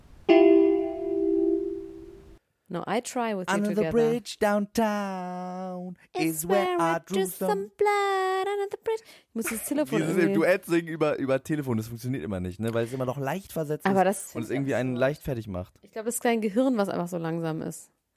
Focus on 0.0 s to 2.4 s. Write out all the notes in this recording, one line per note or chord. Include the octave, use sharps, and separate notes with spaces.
E4 F4 G4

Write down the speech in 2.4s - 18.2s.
No, I try with you Under the together. bridge downtown is where I drew some. blood under the bridge. Ich muss das Telefon Dieses irgendwie... Duett singen über, über Telefon, das funktioniert immer nicht, ne? Weil es immer noch leicht versetzt Aber ist und es ich irgendwie einen leicht fertig macht. Ich glaube, das ist dein Gehirn, was einfach so langsam ist.